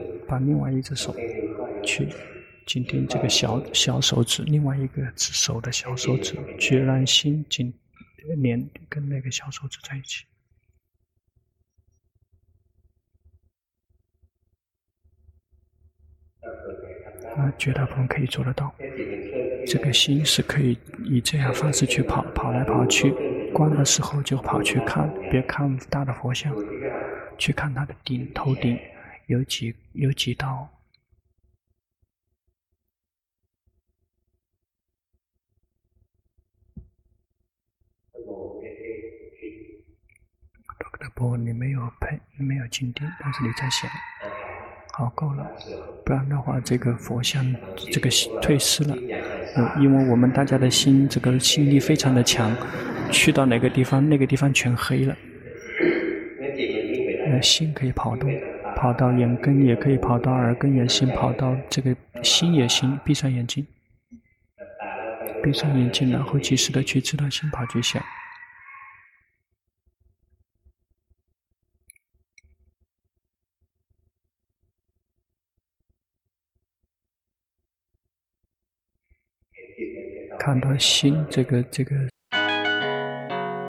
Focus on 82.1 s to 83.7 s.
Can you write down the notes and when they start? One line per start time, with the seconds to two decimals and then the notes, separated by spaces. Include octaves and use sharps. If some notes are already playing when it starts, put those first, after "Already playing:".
82.33 G#2 G#3 B3 F#5
82.49 G#5
82.65 F#5
82.81 C#3 G#3 B3
83.30 C#3 F#3 B3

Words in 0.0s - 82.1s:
把另外一只手。去紧盯这个小小手指，另外一个手的小手指，去让心紧连跟那个小手指在一起。啊，绝大部分可以做得到。这个心是可以以这样方式去跑，跑来跑去，关的时候就跑去看，别看大的佛像，去看他的顶头顶有几有几道。不，你没有配，你没有静定，但是你在想，好够了，不然的话，这个佛像这个退失了。嗯，因为我们大家的心，这个心力非常的强，去到哪个地方，那个地方全黑了。心可以跑动，跑到眼根也可以跑到耳根也行，跑到这个心也行。闭上眼睛，闭上眼睛，然后及时的去知道心跑去想。看到心这个这个